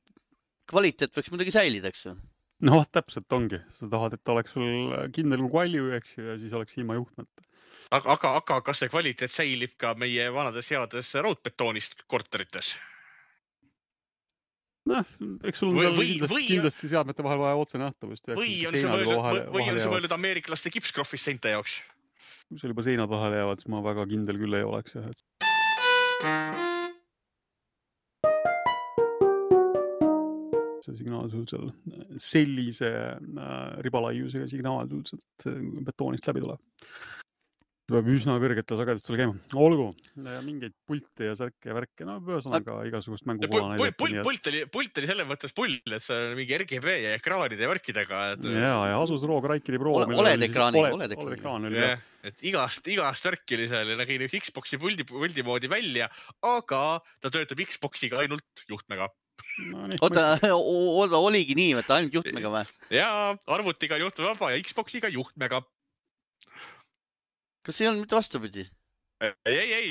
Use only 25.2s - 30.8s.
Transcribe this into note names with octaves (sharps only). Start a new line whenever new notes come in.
A5
B4
D#3
F4
D#5
F5
B5
A#4
G4
F#4
D5
D#4
A#4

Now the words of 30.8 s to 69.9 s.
see signaal sul seal sellise äh, ribalaiusega signaal sul sealt äh, betoonist läbi tuleb. Peab üsna kõrgetel sagedustel käima, olgu, mingeid pilte ja särke ja värke, no ühesõnaga igasugust mängupala pult, pult, näidati. pult oli, pult oli selles mõttes pull, et see on mingi RGB ja ekraanide ja värkidega, et ja, ja Asus ROG Raikiri Pro. Ole- OLED-ekraaniga, OLED-ekraaniga. OLED-ekraan oli jah et igast, igast värki oli seal ja nägi nüüd Xbox'i puldi, puldi moodi välja, aga ta töötab Xbox'iga ainult juhtmega no,. nii, oota, oota, oligi nii, et ainult juhtmega või? ja arvutiga on juhtmevaba ja Xbox'iga juhtmega. Kas ei olnud mitte vastupidi? ei, ei, ei.